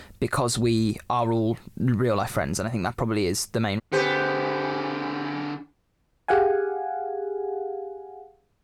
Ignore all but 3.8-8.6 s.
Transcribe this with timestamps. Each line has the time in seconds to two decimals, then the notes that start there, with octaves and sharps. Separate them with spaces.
3.92 D3 B3 G4 G#4 C5
6.28 G4 G#4 F5 F#5 G#5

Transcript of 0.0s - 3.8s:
because we are all real life friends, and I think that probably is the main